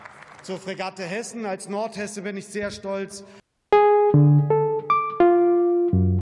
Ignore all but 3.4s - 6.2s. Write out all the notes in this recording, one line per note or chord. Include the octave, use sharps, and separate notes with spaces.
G#4
D3
A4
D6
F4
F#2